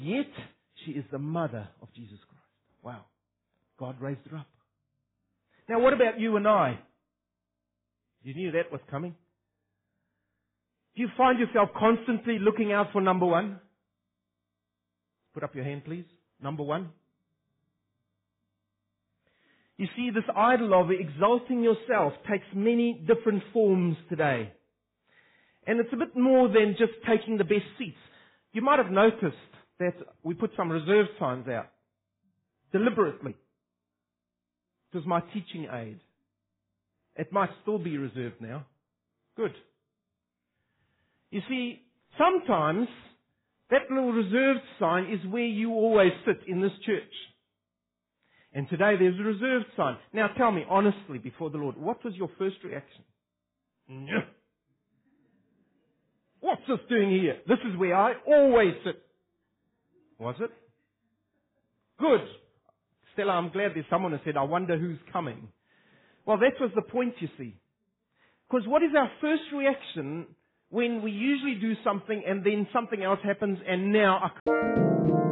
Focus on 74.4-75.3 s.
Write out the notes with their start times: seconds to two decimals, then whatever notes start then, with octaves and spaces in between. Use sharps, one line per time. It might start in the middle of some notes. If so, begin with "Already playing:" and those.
74.46 D#4 A#4 D5 F5
74.62 A3 C4
74.76 C#3 E3 F#3 G3 A3 C4
75.05 D#3 D#4 F4